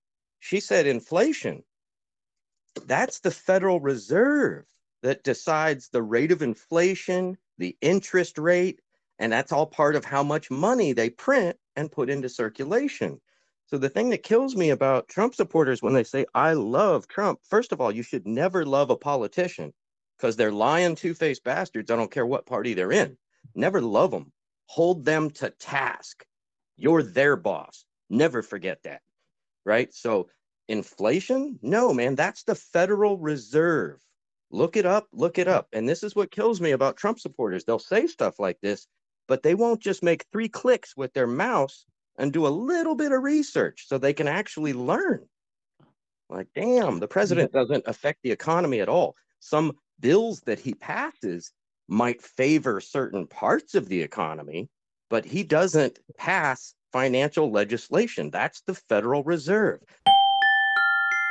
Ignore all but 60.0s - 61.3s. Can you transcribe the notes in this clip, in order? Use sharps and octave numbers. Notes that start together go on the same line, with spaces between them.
G5 G7
A6
F6
C7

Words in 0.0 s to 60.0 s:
She said inflation. That's the Federal Reserve that decides the rate of inflation, the interest rate, and that's all part of how much money they print and put into circulation. So the thing that kills me about Trump supporters when they say I love Trump, first of all, you should never love a politician because they're lying two-faced bastards. I don't care what party they're in. Never love them. Hold them to task. You're their boss. Never forget that. Right? So inflation? No, man, that's the Federal Reserve. Look it up, look it up. And this is what kills me about Trump supporters. They'll say stuff like this, but they won't just make three clicks with their mouse and do a little bit of research so they can actually learn. Like, damn, the president doesn't affect the economy at all. Some bills that he passes might favor certain parts of the economy, but he doesn't pass financial legislation. That's the Federal Reserve.